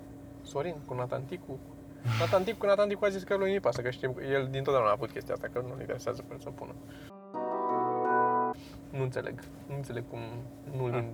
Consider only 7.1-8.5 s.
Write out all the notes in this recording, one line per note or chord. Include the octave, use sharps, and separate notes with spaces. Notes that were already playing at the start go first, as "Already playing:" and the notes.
Already playing: G3
B3 D#4 F#4
E4 G4
B2 F#4 A4
B2 G4 B4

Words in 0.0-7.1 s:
Sorin cu Nathan Ticu. Nathan Ticu, Nathan Ticu a zis că lui nu-i pasă, că știm, el din totdeauna a avut chestia asta, că nu-l interesează pe el să o pună.